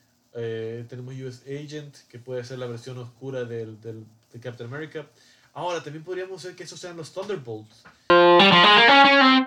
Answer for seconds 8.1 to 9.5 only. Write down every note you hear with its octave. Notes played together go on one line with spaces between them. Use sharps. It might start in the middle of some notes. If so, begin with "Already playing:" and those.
Already playing: F3
G3
F3
G#3
A#3
C#4
C#4
C4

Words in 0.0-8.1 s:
Eh, tenemos US Agent, que puede ser la versión oscura del, del, de Captain America. Ahora, también podríamos ser que esos sean los Thunderbolts,